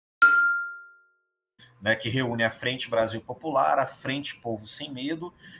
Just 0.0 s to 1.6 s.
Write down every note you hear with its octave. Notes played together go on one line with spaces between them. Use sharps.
F6